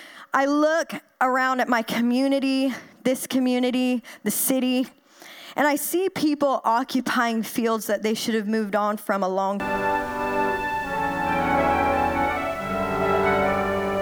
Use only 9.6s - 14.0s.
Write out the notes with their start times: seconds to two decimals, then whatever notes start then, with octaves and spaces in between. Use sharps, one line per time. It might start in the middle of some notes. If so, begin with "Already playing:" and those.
Already playing: B2 G3 D4 A5
10.19 A5
10.83 E2 D3 F#3 C#4
11.26 G5
11.41 F#5
11.56 E5
11.70 G5
11.92 A5
12.14 F#5
12.29 D5
12.36 E5
12.57 F#2 D3 G3 E5
13.00 E5
13.23 F#5
13.44 D5